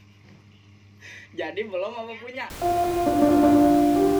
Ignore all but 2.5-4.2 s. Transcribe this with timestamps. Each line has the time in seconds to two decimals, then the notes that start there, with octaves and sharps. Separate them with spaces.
2.62 F4
2.84 F4
3.06 D4
3.22 D4
3.29 F4
3.43 D4
3.51 F4
3.96 G4